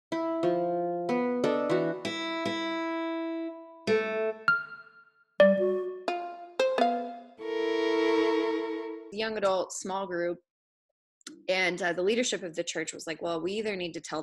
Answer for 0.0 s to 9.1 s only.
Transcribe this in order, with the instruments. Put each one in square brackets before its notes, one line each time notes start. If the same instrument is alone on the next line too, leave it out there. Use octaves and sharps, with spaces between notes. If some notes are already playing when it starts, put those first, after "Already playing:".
[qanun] E4
F3
B3
D4 A4 D#5
E3 F#4
[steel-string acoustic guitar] E4
E4
A3
[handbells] F6
[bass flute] G3 [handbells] D5
[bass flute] F#4
[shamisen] F4
C5
B3 F5
[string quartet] E4 A4 A#4 C#6